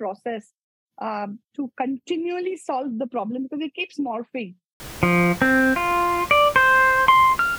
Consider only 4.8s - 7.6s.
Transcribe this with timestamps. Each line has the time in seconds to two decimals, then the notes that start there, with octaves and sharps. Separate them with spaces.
5.03 F3
5.42 C4
5.76 F4
6.31 D5
6.56 C5
7.08 C6
7.39 F6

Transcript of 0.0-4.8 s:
process um, to continually solve the problem because it keeps morphing.